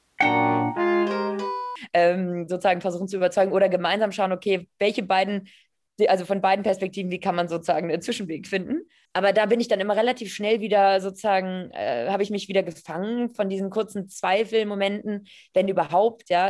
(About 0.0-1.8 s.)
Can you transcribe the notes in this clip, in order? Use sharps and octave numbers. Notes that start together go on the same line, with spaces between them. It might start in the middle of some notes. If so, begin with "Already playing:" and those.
F#2 A#2 D4 F#5 G5 A#5
G#3 F4
G4 A#4 C5
B4